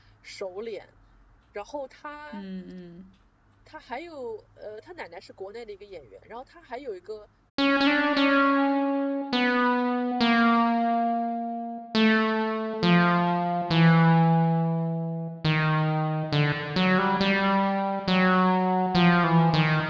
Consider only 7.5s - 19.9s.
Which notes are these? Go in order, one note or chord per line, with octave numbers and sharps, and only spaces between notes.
C#4
C#4
D4
C#4
B3
A#3
A3
F3
E3
D#3
D3
F#3
G3
G3
F#3
F3
E3
D#3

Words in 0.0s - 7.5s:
熟脸。然后他嗯嗯，他还有呃他奶奶是国内的一个演员，然后他还有一个